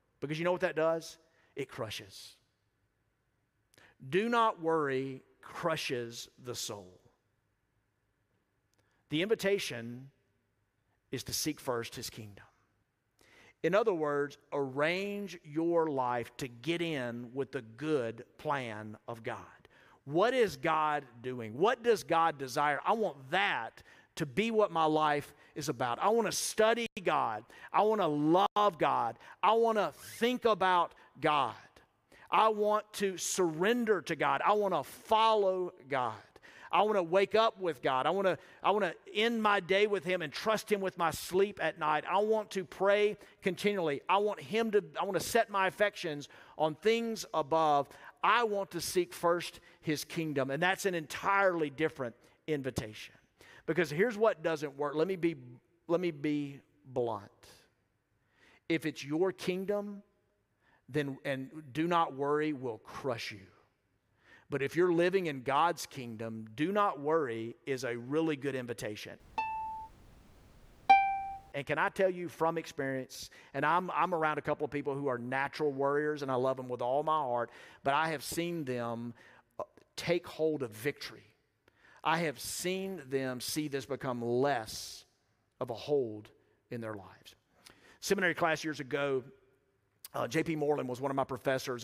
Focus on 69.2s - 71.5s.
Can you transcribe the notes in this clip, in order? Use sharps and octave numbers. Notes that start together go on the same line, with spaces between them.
A5
G5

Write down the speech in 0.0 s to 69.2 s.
Because you know what that does? It crushes. Do not worry crushes the soul. The invitation is to seek first his kingdom. In other words, arrange your life to get in with the good plan of God. What is God doing? What does God desire? I want that to be what my life is about. I want to study God. I want to love God. I want to think about God. I want to surrender to God. I want to follow God. I want to wake up with God. I want to I want to end my day with him and trust him with my sleep at night. I want to pray continually. I want him to I want to set my affections on things above. I want to seek first his kingdom, and that's an entirely different invitation. Because here's what doesn't work. Let me be, let me be blunt. If it's your kingdom, then and do not worry will crush you. But if you're living in God's kingdom, do not worry is a really good invitation.